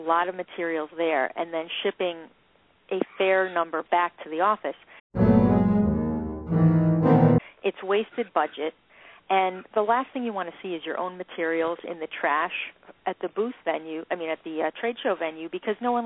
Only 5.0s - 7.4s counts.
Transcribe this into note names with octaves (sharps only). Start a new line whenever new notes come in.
G1 A#2 F#3 A3 B3
G#3
D#2
G#2 D#3 E3
A#2 D#3 E3 A3 B3 C4